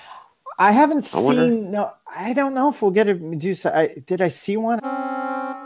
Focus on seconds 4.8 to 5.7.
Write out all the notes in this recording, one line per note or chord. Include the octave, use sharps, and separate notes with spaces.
C4 C#4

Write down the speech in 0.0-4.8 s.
I haven't I seen. No, I don't know if we'll get a Medusa. I, did I see one?